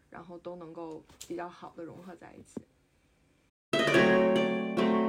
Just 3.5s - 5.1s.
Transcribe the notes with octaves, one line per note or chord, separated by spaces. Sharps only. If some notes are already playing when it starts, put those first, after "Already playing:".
E5
D#5
D5
F#3 A3 C4 C#5
D5
F#3 A3 C4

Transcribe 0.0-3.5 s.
然后都能够比较好的融合在一起。